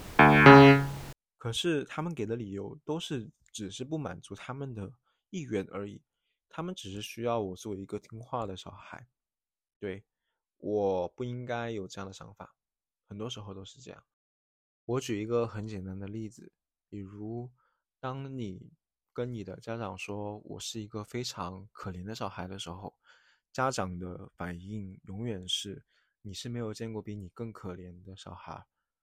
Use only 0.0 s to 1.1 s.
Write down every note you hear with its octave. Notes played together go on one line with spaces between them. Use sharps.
D2
C#3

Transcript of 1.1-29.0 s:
可是他们给的理由都是只是不满足他们的意愿而已，他们只是需要我做一个听话的小孩。对，我不应该有这样的想法，很多时候都是这样。我举一个很简单的例子，比如当你。跟你的家长说我是一个非常可怜的小孩的时候，家长的反应永远是你是没有见过比你更可怜的小孩。